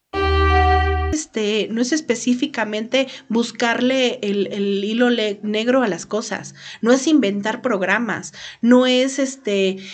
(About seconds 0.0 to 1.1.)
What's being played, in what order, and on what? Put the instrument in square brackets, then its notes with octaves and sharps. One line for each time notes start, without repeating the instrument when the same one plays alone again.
[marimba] D#2 [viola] G4
[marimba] F#5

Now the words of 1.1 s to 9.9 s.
este, no es específicamente buscarle el, hilo negro a las cosas, no es inventar programas, no es este,